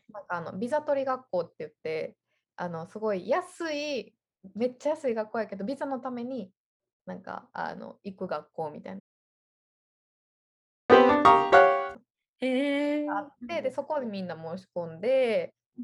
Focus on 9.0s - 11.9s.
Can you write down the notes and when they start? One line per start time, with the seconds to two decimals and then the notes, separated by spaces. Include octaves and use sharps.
10.90 B3 C4 G4 B4 C5
11.09 D4
11.25 G4 F5 A#5 C#6 D#6
11.52 G4 C#5 F5 F#5 F#6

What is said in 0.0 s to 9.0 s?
なんかあのビザ取り学校って言って、あのすごい安い、めっちゃ安い学校やけど、ビザのためになんかあの行く学校みたいな。